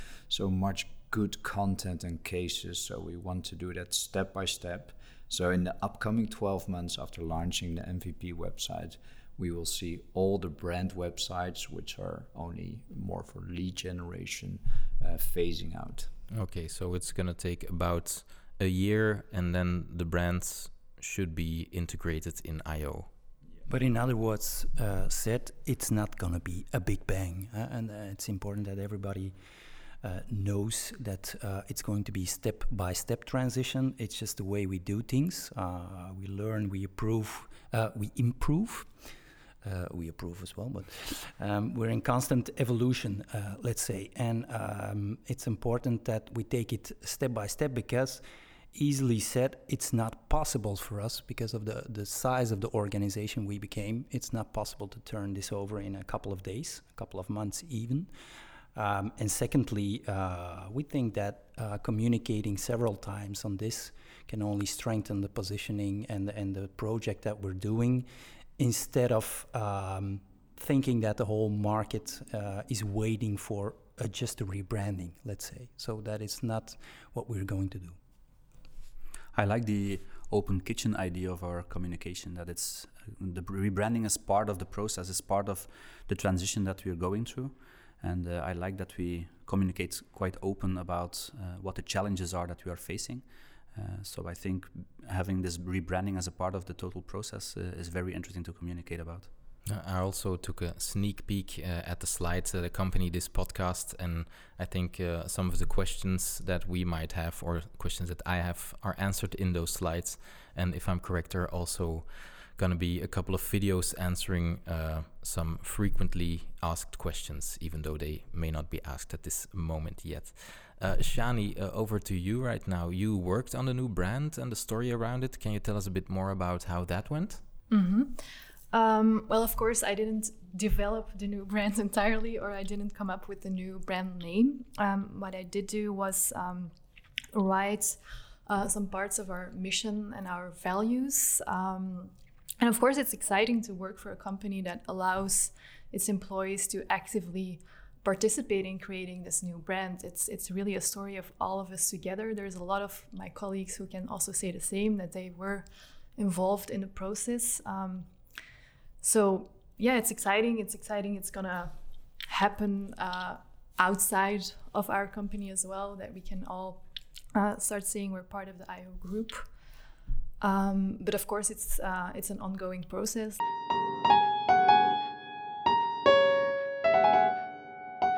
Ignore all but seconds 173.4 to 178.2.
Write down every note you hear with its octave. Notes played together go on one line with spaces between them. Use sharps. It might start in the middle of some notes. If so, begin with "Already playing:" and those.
Already playing: A#5
A#5
A#5
G#5
F#5
G#5
A#5
C#5
E5
F#5
G#5
F#5
F#5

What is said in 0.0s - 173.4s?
so much good content and cases. So we want to do that step by step. So in the upcoming 12 months after launching the MVP website, we will see all the brand websites, which are only more for lead generation, uh, phasing out. Okay, so it's going to take about a year, and then the brands should be integrated in IO. But in other words, uh, said it's not going to be a big bang, uh, and uh, it's important that everybody uh, knows that uh, it's going to be step by step transition. It's just the way we do things. Uh, we learn, we improve, uh, we improve. Uh, we approve as well, but um, we're in constant evolution, uh, let's say, and um, it's important that we take it step by step because easily said it's not possible for us because of the, the size of the organization we became. It's not possible to turn this over in a couple of days a couple of months even. Um, and secondly, uh, we think that uh, communicating several times on this can only strengthen the positioning and, and the project that we're doing instead of um, thinking that the whole market uh, is waiting for uh, just a rebranding, let's say. So that is not what we're going to do. I like the open kitchen idea of our communication that it's the rebranding is part of the process, is part of the transition that we're going through and uh, I like that we communicate quite open about uh, what the challenges are that we are facing. Uh, so I think having this rebranding as a part of the total process uh, is very interesting to communicate about. I also took a sneak peek uh, at the slides that accompany this podcast, and I think uh, some of the questions that we might have, or questions that I have, are answered in those slides. And if I'm correct, are also going to be a couple of videos answering uh, some frequently asked questions, even though they may not be asked at this moment yet. Uh, Shani, uh, over to you right now. You worked on the new brand and the story around it. Can you tell us a bit more about how that went? Mm-hmm. Um, well, of course, I didn't develop the new brand entirely, or I didn't come up with the new brand name. Um, what I did do was um, write uh, some parts of our mission and our values. Um, and of course, it's exciting to work for a company that allows its employees to actively participate in creating this new brand. It's it's really a story of all of us together. There's a lot of my colleagues who can also say the same that they were involved in the process. Um, so yeah, it's exciting. It's exciting. It's gonna happen uh, outside of our company as well. That we can all uh, start seeing we're part of the IO group. Um, but of course, it's uh, it's an ongoing process.